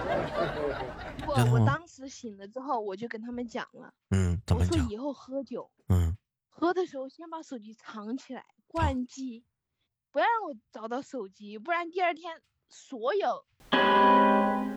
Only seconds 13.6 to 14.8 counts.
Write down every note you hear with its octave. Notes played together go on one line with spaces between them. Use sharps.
G#3 C4 C#4 G4 B4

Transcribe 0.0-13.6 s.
我我当时醒了之后，我就跟他们讲了，嗯，怎么讲？我说以后喝酒嗯，喝的时候先把手机藏起来，关机，不要让我找到手机，不然第二天所有